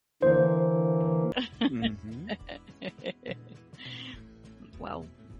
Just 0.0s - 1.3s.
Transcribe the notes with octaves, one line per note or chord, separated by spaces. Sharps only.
D3 E3 A#3 C5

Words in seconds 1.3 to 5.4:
mm-hmm. well,